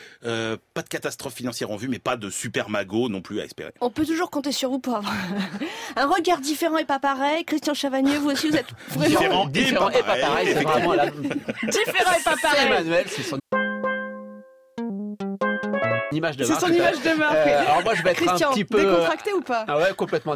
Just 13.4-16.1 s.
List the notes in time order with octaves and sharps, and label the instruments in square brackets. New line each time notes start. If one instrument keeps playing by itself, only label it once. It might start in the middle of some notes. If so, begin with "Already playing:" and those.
[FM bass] G#3 [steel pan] C5
[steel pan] C5
[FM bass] A#3
G3
G#3
G3
[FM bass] G#3 [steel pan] C5
[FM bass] G#3
[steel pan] C#5
[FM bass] A#2 [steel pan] E5
[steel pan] C#5